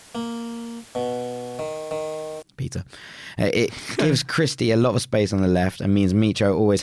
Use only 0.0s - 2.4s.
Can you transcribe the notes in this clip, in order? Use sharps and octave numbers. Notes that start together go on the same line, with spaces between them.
A#3
B2
D#3
D#3